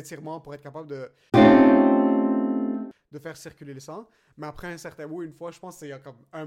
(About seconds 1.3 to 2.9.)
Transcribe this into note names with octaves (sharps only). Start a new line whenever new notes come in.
A3 C4 C#4 D#4 F4 G4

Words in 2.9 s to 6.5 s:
de faire circuler le sang. Mais après un certain bout, une fois, je pense c'est il y a comme un